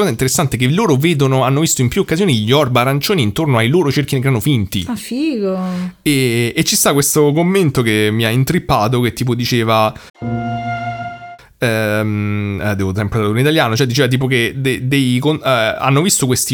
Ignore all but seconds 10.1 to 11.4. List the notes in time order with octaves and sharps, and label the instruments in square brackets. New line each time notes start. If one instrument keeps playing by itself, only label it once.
[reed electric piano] C2 A#2 B3 [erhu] F5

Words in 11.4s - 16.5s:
ehm, eh, devo sempre tradurre in italiano, cioè diceva tipo che de- dei eh, hanno visto questi